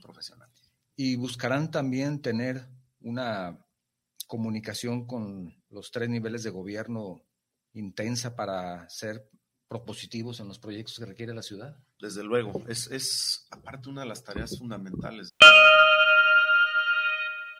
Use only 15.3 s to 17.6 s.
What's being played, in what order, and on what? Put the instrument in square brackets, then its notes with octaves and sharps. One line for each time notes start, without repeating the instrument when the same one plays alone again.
[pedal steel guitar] D#5 [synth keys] F6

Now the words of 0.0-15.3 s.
profesional. Y buscarán también tener una comunicación con los tres niveles de gobierno intensa para ser propositivos en los proyectos que requiere la ciudad. Desde luego, es, es aparte una de las tareas fundamentales